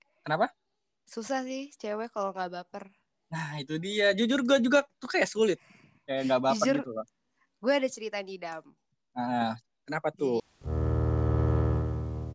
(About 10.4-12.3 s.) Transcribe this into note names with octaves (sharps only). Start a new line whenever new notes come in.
A#1 D#2